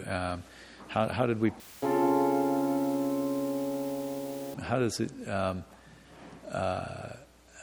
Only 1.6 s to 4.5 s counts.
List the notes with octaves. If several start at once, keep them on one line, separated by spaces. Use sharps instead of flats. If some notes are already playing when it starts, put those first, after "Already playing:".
C#3 C4 F4 A4